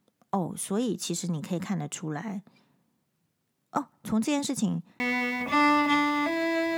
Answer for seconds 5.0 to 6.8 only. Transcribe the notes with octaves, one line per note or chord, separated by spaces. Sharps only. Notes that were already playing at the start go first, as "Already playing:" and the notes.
Already playing: B3
D4
D4
E4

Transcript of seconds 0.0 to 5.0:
哦，所以其实你可以看得出来，哦，从这件事情，